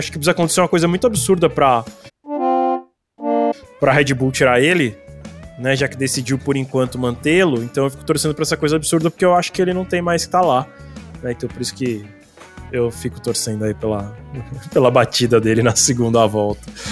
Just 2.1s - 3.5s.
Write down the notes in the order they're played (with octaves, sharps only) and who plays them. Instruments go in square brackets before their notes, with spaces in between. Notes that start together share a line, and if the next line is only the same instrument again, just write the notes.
[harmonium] D4
C4 F4
A#3 D4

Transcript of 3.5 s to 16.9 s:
pra Red Bull tirar ele né, já que decidiu por enquanto mantê-lo, então eu fico torcendo pra essa coisa absurda porque eu acho que ele não tem mais que estar tá lá. Né, então por isso que eu fico torcendo aí pela, pela batida dele na segunda volta.